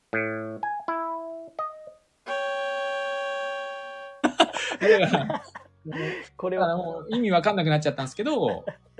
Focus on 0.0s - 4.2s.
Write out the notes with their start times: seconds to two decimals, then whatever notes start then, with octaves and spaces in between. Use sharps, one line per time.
0.13 A2
0.63 G#5
0.88 E4
1.59 D#5
2.27 C#5 G5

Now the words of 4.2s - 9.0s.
だから、これはもう意味わかんなくなっちゃったんですけど、